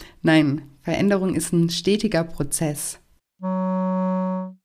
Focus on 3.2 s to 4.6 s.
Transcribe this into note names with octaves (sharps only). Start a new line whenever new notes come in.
F#3